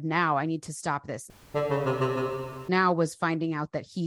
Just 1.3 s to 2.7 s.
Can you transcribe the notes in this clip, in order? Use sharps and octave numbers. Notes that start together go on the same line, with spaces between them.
D3
C#3
C3
C3
C3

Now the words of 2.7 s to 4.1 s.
now" was finding out that he